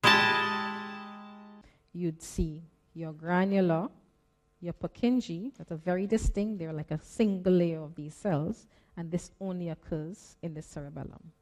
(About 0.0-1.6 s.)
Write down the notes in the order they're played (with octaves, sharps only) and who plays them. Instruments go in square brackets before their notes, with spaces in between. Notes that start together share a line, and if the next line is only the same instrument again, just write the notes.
[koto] G#3 E4 G4 D#5 A5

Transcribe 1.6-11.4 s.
you'd see your granular, your Purkinje, that are very distinct. They're like a single layer of these cells, and this only occurs in the cerebellum.